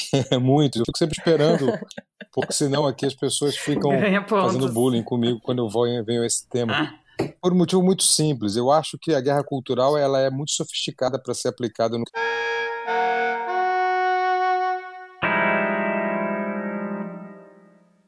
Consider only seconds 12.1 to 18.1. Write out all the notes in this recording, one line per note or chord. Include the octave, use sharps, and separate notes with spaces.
A#4 G#5
A#3 F#5 A#5
F#4
F3 G3 G#3 D#4 E4